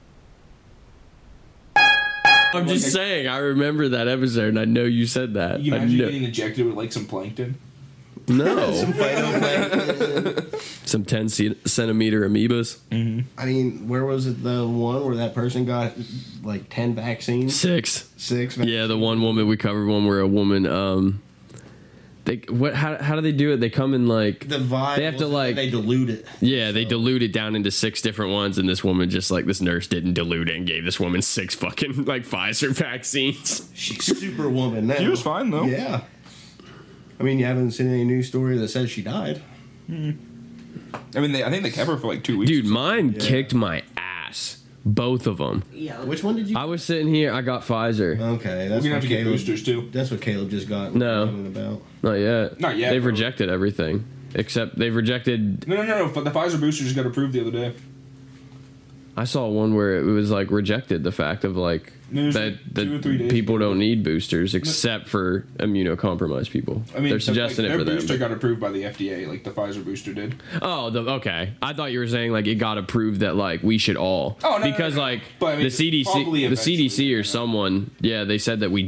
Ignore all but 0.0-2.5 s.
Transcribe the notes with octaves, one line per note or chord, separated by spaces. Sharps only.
G#5
G#5